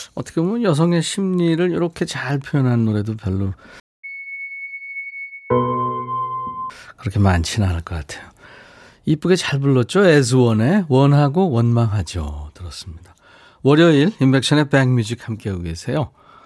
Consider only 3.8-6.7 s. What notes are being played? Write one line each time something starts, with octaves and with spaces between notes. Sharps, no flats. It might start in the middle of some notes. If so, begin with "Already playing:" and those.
C#7
B2 A4 B4 C6